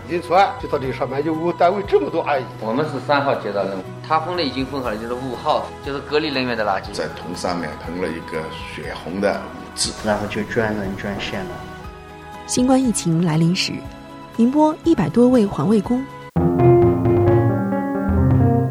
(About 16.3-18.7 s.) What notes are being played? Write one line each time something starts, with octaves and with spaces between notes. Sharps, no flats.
F2 E3
C3 F4
F2 A#2
A#2 F4
G#2
A#2 C#4
G3
C#4
G3
E2
F2 C3
G#2
G2 A#3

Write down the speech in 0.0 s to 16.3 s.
一出来就到这里上班，就我单位这么多阿姨。我们是三号接到任务，他分的已经分好了，就是五号，就是隔离人员的垃圾。在桶上面喷了一个血红的五字，然后就捐人捐线了。新冠疫情来临时，宁波一百多位环卫工。